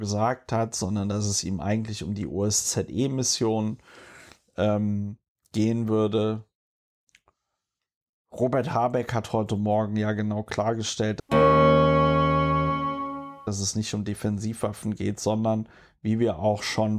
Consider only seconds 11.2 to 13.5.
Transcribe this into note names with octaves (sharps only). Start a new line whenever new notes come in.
D#2 C#4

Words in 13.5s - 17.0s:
dass es nicht um Defensivwaffen geht, sondern, wie wir auch schon